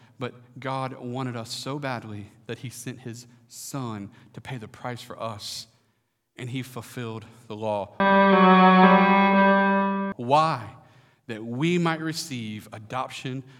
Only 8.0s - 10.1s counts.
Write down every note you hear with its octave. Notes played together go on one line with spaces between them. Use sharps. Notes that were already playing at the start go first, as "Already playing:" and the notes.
Already playing: G3
F#3
G3
G3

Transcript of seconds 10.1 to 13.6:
Why? That we might receive adoption